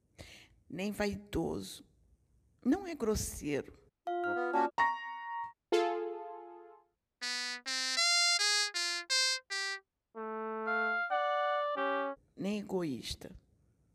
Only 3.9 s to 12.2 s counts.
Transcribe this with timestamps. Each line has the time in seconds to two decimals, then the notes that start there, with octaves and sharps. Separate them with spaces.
4.07 F4 F5
4.24 G#2 F6
4.35 B3
4.54 A#3 C#4 F#4 D5 A5
4.78 A#5 C#6 A#6
5.72 F4 G#4 A4
7.22 B3
7.67 C4
7.97 F5
8.39 G#4
8.75 F4
9.10 C5
9.51 G4
10.17 A3
10.67 F5
11.11 D5 F#5
11.76 C#4 G4